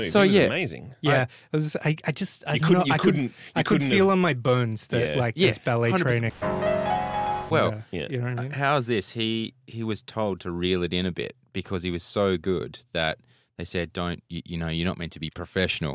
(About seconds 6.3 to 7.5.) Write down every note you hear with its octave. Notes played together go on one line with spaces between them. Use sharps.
G#1 F#2 C#3 F#3 D#5
D#5
E5
G#5
F#5
G#5
G#5